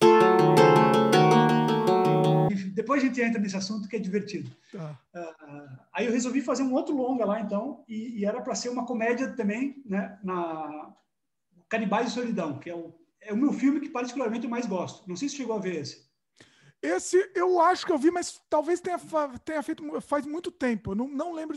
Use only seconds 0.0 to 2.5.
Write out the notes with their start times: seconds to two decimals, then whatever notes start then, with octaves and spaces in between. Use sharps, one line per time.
0.01 A3 F4 A4
0.20 F#3
0.39 D#3
0.57 C#3 A4 C5
0.76 A3
0.94 A3
1.12 D#3 F#4 A#4
1.31 A#3
1.49 A#3
1.68 A3
1.87 F#3
2.05 D#3
2.24 D#3